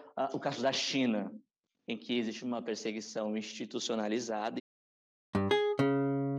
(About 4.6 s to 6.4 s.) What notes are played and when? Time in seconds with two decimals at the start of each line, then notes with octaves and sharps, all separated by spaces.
5.35 G2
5.51 G#4
5.79 C#3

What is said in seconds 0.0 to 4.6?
uh, o caso da China, em que existe uma perseguição institucionalizada